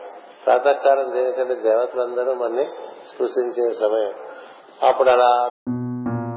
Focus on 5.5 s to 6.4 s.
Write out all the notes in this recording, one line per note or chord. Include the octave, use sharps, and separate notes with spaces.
B2
A#2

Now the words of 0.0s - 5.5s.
ప్రాతకాలం దేనికంటే దేవతలందరూ మనని స్పృశించే సమయం. అప్పుడు అలా